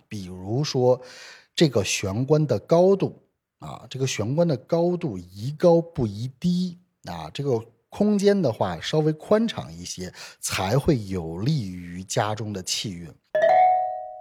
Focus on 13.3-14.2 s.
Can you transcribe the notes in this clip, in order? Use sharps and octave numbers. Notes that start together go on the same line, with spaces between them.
D#5
E5
F#5